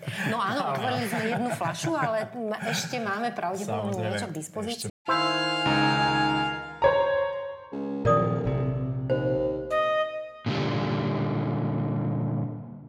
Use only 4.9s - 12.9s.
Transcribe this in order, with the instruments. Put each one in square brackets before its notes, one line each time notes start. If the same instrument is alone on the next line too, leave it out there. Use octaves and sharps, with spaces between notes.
[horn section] D#3 G#5 [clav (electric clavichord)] E4 C5 [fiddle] F5
[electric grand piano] C#2 D#4
[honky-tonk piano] C5 C#5 A#5
[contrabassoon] C#2
[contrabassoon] D1 [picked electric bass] A#2 D#3 F3 [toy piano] A#4 D5 D#6
[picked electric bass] A#1 C3
[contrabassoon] D#2 [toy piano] C5
[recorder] D#5
[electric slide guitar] A#2 D3 G3